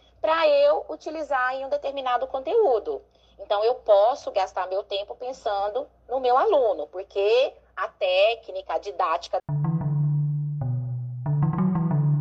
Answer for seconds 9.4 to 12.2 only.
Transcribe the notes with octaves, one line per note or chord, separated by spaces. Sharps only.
D3
E3
D3
B2
D3
E3
E3
F#3
E3
D3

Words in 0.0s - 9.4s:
para eu utilizar em um determinado conteúdo. Então, eu posso gastar meu tempo pensando no meu aluno, porque a técnica, a didática